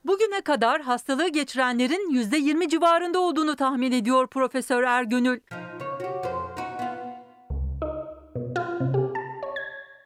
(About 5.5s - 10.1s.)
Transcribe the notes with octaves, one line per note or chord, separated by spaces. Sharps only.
F3 D#4
C#3 C#5
F#4 G4
F2 C5
D#4 F#4
B3 F4
C#2
D#4
B2
F4
C3
G4
A5
C#5
G#6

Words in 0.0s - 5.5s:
Bugüne kadar hastalığı geçirenlerin %20 civarında olduğunu tahmin ediyor Profesör Ergönül.